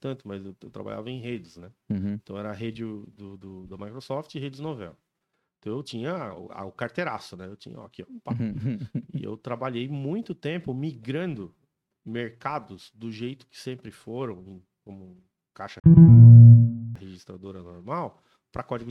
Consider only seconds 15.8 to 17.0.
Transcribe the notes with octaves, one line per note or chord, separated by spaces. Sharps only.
E3
E3
A#2